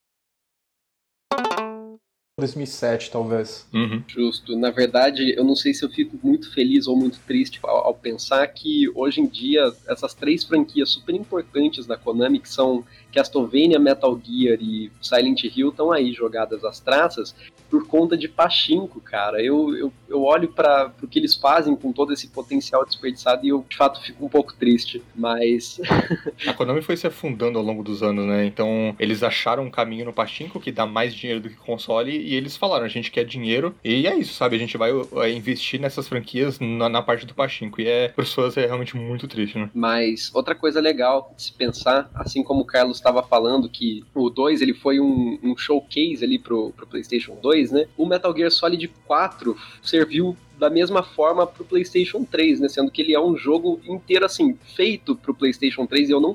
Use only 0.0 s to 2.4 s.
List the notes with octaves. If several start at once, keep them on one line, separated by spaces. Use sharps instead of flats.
C#4
B3
A4
F3
A3